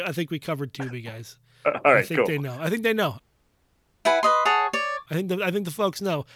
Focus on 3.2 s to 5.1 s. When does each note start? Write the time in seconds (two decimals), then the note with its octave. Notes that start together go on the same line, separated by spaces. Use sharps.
4.05 E4 B4 F#5 G#5
4.23 B4 D#5 C6
4.45 G#4 C#5 F#5 A5
4.73 C#5 D5